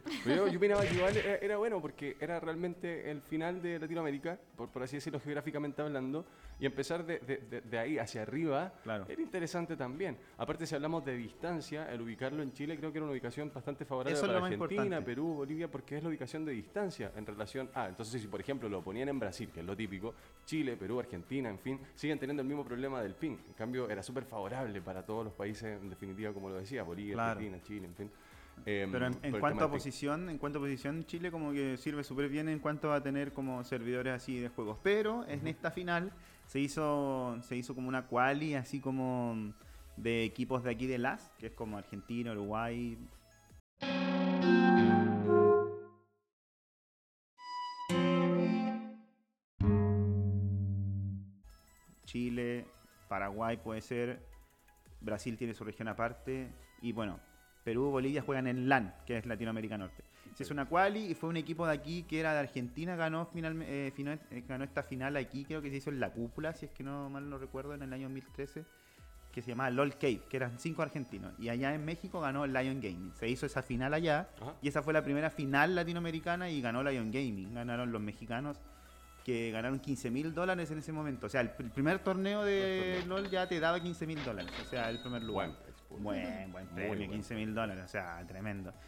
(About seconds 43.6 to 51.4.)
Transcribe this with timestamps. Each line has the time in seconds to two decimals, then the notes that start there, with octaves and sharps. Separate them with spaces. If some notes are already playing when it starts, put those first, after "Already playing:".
43.82 F#3 C4 C#4
44.42 A#3 C4 F4 G5
44.78 G#2
45.24 F4 G#4
47.40 B5
47.89 F3 C4 C#4
48.31 A3 C4
49.60 G2 G#3